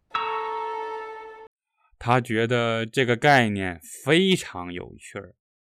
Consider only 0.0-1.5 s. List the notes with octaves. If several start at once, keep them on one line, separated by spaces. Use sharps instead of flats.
A4 A#5 C#6 E6